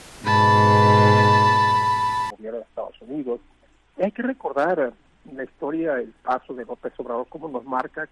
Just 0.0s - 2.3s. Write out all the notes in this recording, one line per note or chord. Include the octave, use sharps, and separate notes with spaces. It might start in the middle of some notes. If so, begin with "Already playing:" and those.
G#2 B2 B3 A5 B5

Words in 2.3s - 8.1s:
gobierno de Estados Unidos. Y hay que recordar la historia, el paso de López Obrador, como nos marca